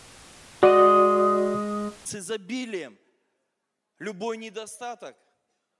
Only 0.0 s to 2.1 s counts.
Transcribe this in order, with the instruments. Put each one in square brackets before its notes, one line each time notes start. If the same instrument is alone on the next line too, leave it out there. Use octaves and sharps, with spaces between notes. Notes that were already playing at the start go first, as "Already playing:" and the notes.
[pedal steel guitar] G#3 D#5 [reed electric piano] F#4 D5